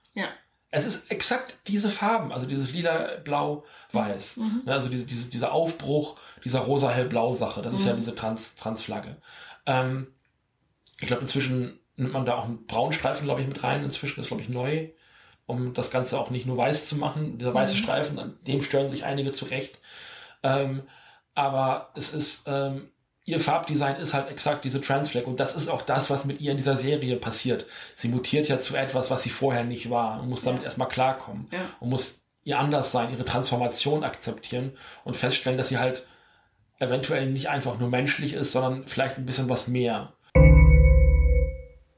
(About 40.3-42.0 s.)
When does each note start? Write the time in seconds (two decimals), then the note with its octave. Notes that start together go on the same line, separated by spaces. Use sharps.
40.35 G#1 C#2 D#3 B4 C5 C#7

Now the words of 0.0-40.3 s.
Ja. Es ist exakt diese Farben, also dieses lila, blau, weiß. Mhm. Ne, also diese, diese, dieser Aufbruch dieser rosa, hellblau Sache, das ist ja mhm. diese Trans, Transflagge. Ähm, ich glaube, inzwischen nimmt man da auch einen Braunstreifen, glaube ich, mit rein. Inzwischen ist, glaube ich, neu, um das Ganze auch nicht nur weiß zu machen. Dieser weiße mhm. Streifen, an dem stören sich einige zurecht. Ähm, aber es ist, ähm, ihr Farbdesign ist halt exakt diese Transflag und das ist auch das, was mit ihr in dieser Serie passiert. Sie mutiert ja zu etwas, was sie vorher nicht war und muss damit ja. erstmal klarkommen ja. und muss ihr anders sein, ihre Transformation akzeptieren und feststellen, dass sie halt eventuell nicht einfach nur menschlich ist, sondern vielleicht ein bisschen was mehr.